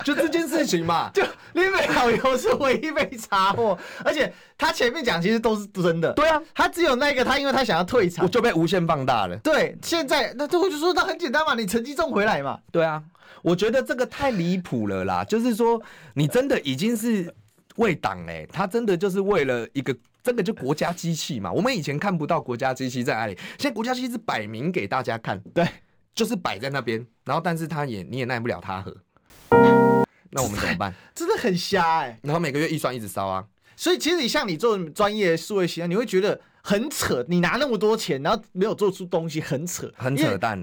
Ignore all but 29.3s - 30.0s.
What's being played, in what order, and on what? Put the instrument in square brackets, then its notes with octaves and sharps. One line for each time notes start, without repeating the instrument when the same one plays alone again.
[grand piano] C3 G3 A#3 A#4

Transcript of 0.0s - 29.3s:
就这件事情嘛， 就林北好油是唯一被查获，而且他前面讲其实都是真的。对啊，他只有那个他，因为他想要退场，就被无限放大了。对，现在那最后就说那很简单嘛，你成绩中回来嘛。对啊，我觉得这个太离谱了啦，就是说你真的已经是为党哎，他真的就是为了一个。真的就国家机器嘛，我们以前看不到国家机器在哪里，现在国家机器是摆明给大家看，对，就是摆在那边，然后但是他也你也奈不了他何，